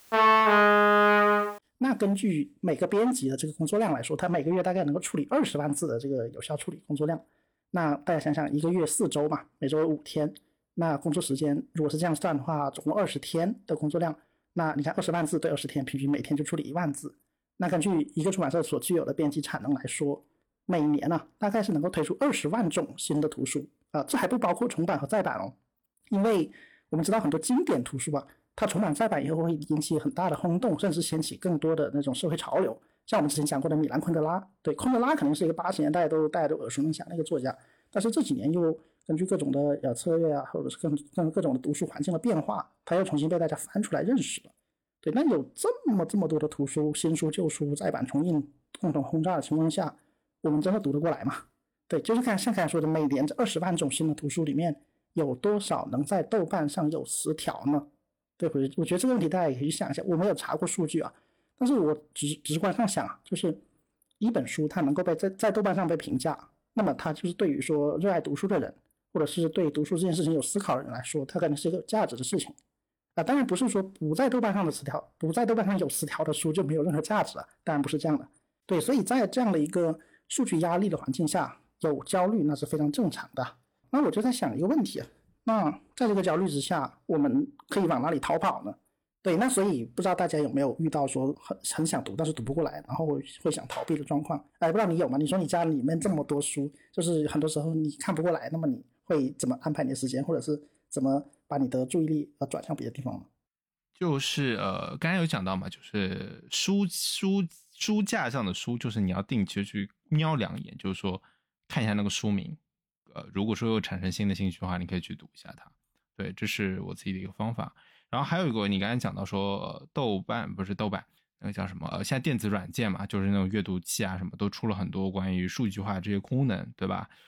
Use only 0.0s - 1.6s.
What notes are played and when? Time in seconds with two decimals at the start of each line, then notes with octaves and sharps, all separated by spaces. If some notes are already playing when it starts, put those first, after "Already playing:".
0.13 A3
0.46 G#3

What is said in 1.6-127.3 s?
那根据每个编辑的这个工作量来说，他每个月大概能够处理二十万字的这个有效处理工作量。那大家想想，一个月四周嘛，每周五天，那工作时间如果是这样算的话，总共二十天的工作量，那你看二十万字对二十天，平均每天就处理一万字。那根据一个出版社所具有的编辑产能来说，每年呢，大概是能够推出二十万种新的图书啊，这还不包括重版和再版哦。因为我们知道很多经典图书啊，它重版再版以后会引起很大的轰动，甚至掀起更多的那种社会潮流。像我们之前讲过的米兰昆德拉，对，昆德拉可能是一个八十年代都大家都耳熟能详的一个作家，但是这几年又根据各种的呃策略啊，或者是各各各种的读书环境的变化，他又重新被大家翻出来认识了。对，那有这么这么多的图书，新书旧书再版重印，共同轰炸的情况下，我们真的读得过来吗？对，就是看像刚才说的，每年这二十万种新的图书里面，有多少能在豆瓣上有词条呢？对，我我觉得这个问题大家也可以想一下。我没有查过数据啊，但是我直直观上想啊，就是一本书它能够被在在豆瓣上被评价，那么它就是对于说热爱读书的人，或者是对读书这件事情有思考的人来说，它可能是一个有价值的事情啊。当然不是说不在豆瓣上的词条，不在豆瓣上有词条的书就没有任何价值了，当然不是这样的。对，所以在这样的一个数据压力的环境下，有焦虑那是非常正常的。那我就在想一个问题啊。那在这个焦虑之下，我们可以往哪里逃跑呢？对，那所以不知道大家有没有遇到说很很想读，但是读不过来，然后会想逃避的状况？哎，不知道你有吗？你说你家里面这么多书，就是很多时候你看不过来，那么你会怎么安排你的时间，或者是怎么把你的注意力呃转向别的地方呢？就是呃，刚才有讲到嘛，就是书书书架上的书，就是你要定期去瞄两眼，就是说看一下那个书名。呃，如果说又产生新的兴趣的话，你可以去读一下它。对，这是我自己的一个方法。然后还有一个，你刚才讲到说，豆瓣不是豆瓣，那个叫什么？呃，现在电子软件嘛，就是那种阅读器啊，什么都出了很多关于数据化这些功能，对吧？